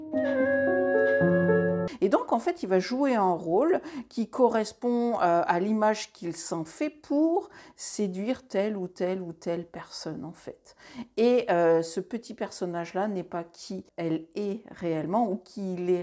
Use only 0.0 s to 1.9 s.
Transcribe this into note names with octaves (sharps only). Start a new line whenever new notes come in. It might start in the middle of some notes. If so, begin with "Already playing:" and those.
Already playing: D#4
C4 D#5
C#5
C4 C5
C#5
F#4
A4
F3
A4